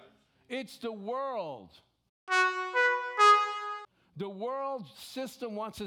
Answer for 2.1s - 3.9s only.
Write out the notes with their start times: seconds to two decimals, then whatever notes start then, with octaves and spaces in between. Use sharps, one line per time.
2.30 F#4
2.75 B4
3.18 G#4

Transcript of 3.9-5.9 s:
The world system wants to